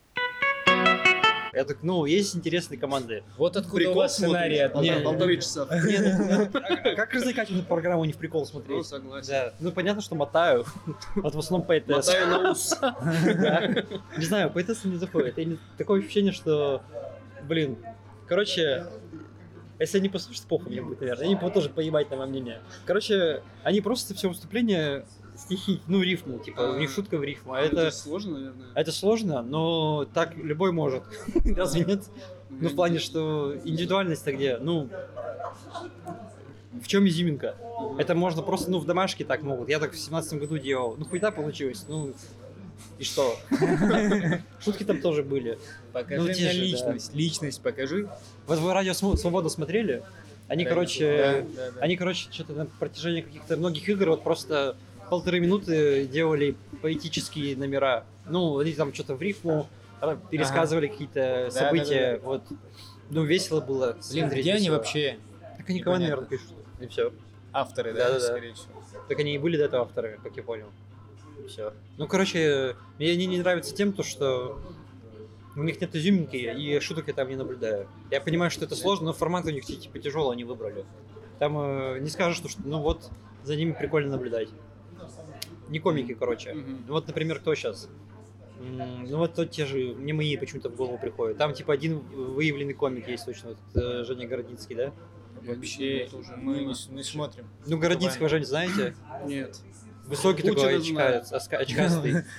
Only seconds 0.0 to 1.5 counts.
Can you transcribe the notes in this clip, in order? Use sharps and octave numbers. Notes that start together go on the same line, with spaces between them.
B4
C#5
F#3 B3 C#5
E5
F#4
A4